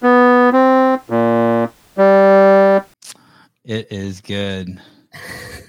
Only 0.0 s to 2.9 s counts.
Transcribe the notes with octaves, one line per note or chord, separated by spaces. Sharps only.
B3
C4
A#2
G3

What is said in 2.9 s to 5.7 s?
It is good.